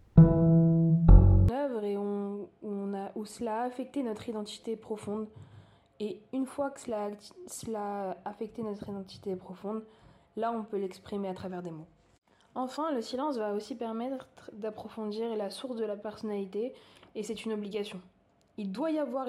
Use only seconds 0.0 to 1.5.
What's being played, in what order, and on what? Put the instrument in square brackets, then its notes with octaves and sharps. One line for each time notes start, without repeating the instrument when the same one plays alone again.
[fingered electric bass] E3
F#1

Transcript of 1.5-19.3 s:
œuvre et on, on a, où cela a affecté notre identité profonde, et une fois que cela, a affecté notre identité profonde, là on peut l'exprimer à travers des mots. Enfin, le silence va aussi permettre d'approfondir la source de la personnalité, et c'est une obligation. Il doit y avoir